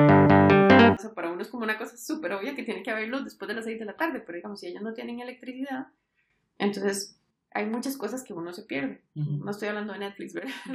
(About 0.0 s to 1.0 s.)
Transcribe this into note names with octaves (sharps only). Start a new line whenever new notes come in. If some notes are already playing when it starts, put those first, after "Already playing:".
Already playing: D3 D4
G2
G2
G3
G2 C4
A#3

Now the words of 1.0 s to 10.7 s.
O sea, para uno es como una cosa súper obvia que tiene que haber luz después de las 6 de la tarde, pero digamos, si ellos no tienen electricidad, entonces hay muchas cosas que uno se pierde. No estoy hablando de Netflix, ¿verdad?